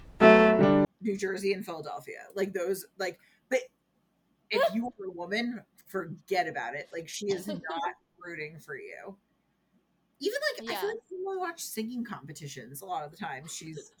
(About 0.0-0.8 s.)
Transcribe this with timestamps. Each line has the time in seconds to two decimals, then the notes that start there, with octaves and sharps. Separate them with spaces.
0.20 F#3 A3 B3 F#4 B4 E5
0.59 D3 G3 D4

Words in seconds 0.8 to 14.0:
New Jersey and Philadelphia. Like those, like, but if you were a woman, forget about it. Like she is not rooting for you. Even like I feel like when we watch singing competitions, a lot of the time she's